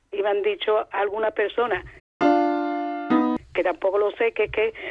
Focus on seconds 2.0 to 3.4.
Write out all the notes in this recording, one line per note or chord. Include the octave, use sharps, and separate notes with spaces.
D4 F4
B3 D#4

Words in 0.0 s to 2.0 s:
Y me han dicho algunas personas,